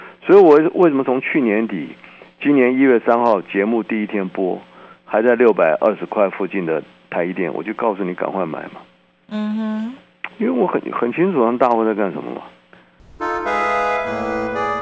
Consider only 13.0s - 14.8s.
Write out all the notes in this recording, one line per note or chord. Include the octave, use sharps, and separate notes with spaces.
D#4 F4 A4
G#3 G#4 B4 E5 F5
A2 A#3 B4
G#4 D5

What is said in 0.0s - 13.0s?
所以我为什么从去年底，今年一月三号节目第一天播，还在六百二十块附近的台一店，我就告诉你赶快买嘛。嗯哼。因为我很很清楚，大户在干什么嘛。